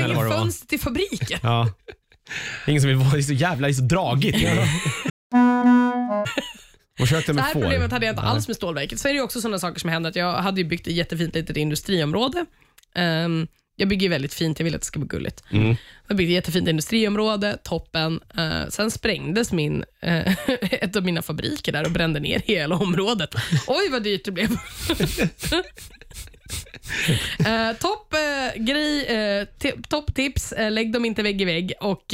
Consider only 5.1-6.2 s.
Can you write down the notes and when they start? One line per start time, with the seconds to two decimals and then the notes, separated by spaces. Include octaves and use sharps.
5.34 B3
5.64 B3
6.09 G#3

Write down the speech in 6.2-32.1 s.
Och försökte Så med här får. problemet hade jag inte alls med stålverket. Så är det ju också sådana saker som händer. Att jag hade ju byggt ett jättefint litet industriområde. Ehm, jag bygger väldigt fint, jag vill att det ska vara gulligt. Mm. Jag byggde ett jättefint industriområde, toppen. Eh, sen sprängdes min, eh, ett av mina fabriker där och brände ner hela området. Oj, vad dyrt det blev. Eh, topp eh, grej, eh, ti- topptips, eh, lägg dem inte vägg i vägg och